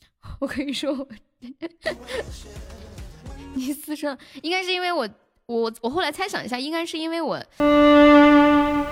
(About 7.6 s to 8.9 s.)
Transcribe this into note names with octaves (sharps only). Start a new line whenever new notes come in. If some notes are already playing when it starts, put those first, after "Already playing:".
Already playing: D4